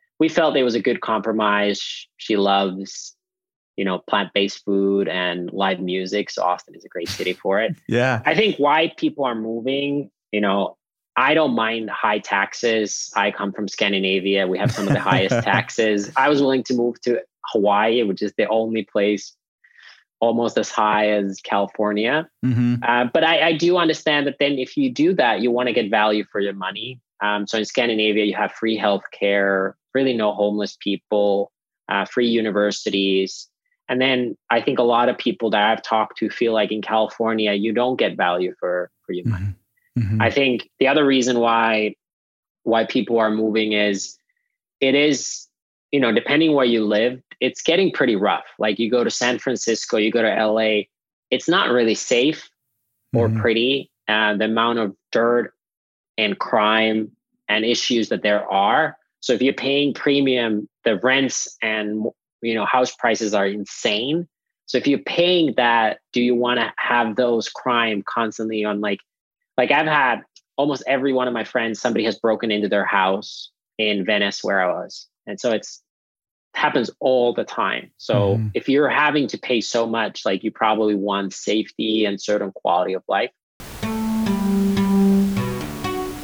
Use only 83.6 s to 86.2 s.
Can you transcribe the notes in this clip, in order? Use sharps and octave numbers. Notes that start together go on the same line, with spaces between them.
A3
G3
G3
B2
D2
F#4